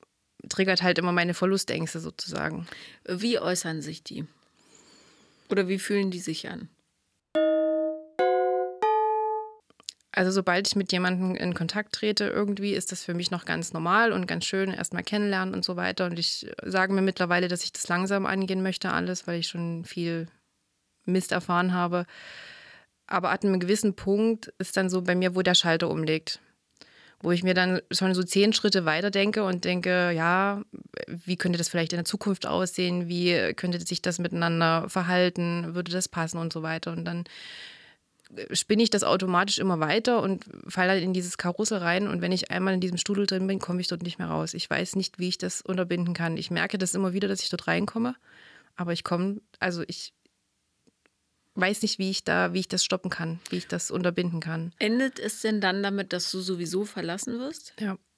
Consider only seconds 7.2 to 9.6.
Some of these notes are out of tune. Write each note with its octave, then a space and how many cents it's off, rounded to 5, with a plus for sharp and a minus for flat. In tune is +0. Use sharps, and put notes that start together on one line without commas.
E4 -45 D#5 +0
F#4 +0 C5 -30 F#5 -30
A4 -10 A5 -35